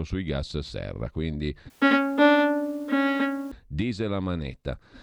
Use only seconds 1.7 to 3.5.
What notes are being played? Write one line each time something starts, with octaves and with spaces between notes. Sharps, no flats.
C#4
D4
C#4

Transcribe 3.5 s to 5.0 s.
diesel a manetta.